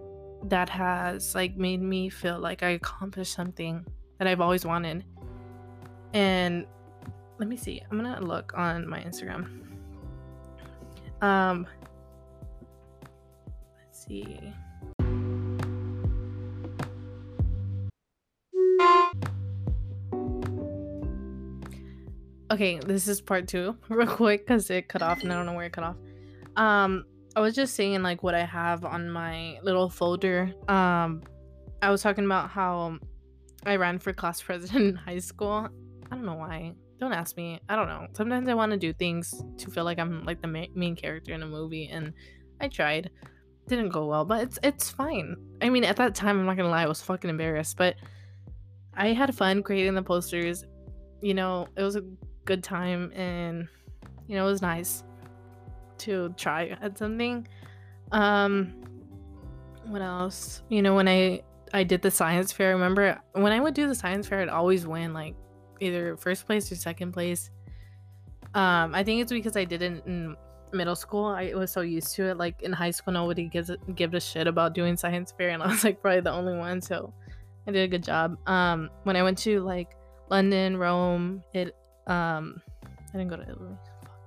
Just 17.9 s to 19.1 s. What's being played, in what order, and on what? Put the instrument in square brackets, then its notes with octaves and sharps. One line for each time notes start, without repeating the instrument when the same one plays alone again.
[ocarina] F#4
[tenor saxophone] F4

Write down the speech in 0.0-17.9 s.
that has like made me feel like I accomplished something that I've always wanted. And let me see, I'm gonna look on my Instagram. Um, let's see.